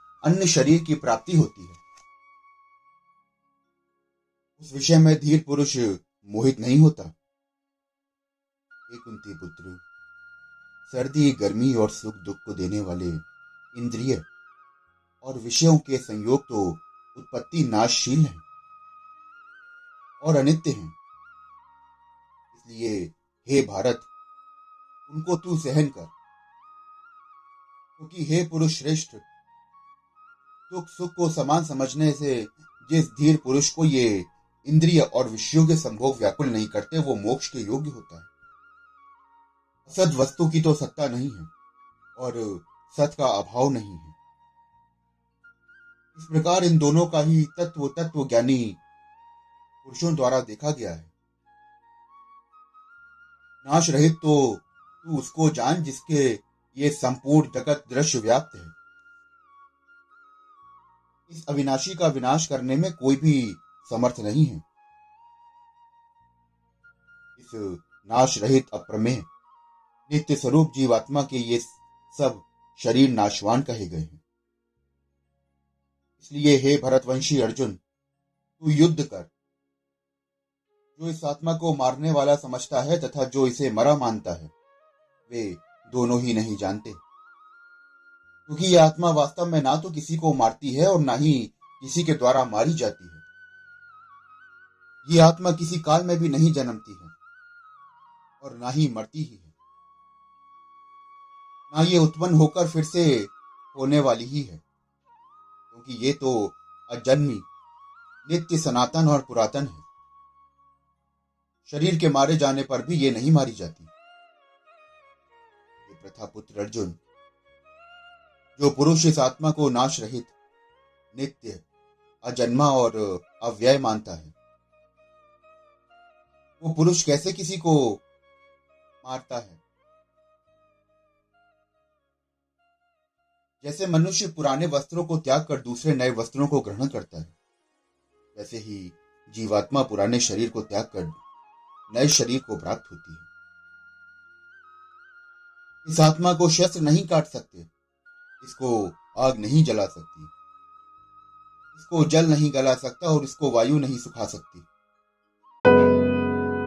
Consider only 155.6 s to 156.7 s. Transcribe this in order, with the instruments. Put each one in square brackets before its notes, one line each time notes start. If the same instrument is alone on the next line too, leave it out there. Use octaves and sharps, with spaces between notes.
[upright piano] F#2 C#3 G#3 B3 B4